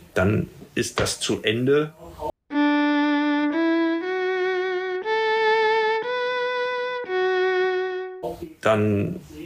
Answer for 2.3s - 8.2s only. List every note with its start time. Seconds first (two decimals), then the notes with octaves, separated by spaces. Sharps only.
2.53 D4
3.54 E4
4.04 F#4
5.05 A4
6.06 B4
7.07 F#4